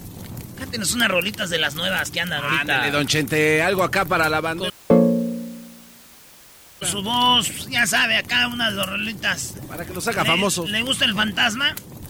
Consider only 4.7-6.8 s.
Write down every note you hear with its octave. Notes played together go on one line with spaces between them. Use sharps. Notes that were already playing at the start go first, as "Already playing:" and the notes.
F3 A#3 D4 A4 C5 C#5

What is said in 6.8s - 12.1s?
Con su voz, ya sabe, acá unas rolitas. Para que los haga ¿Le- famoso. ¿Le gusta el fantasma?